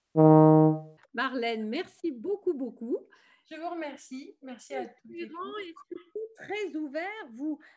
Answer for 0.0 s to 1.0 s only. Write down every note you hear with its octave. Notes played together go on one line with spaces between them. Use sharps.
D#3